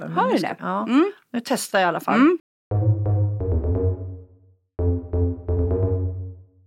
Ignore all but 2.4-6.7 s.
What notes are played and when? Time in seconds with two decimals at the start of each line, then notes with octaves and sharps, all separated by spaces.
2.71 G#2
2.82 A2
2.91 G#2
3.06 G#2
3.40 F#2
3.52 E2
3.64 F2
3.75 F#2
4.79 F2
5.13 F2
5.49 F2
5.59 F2
5.71 F#2
5.83 F#2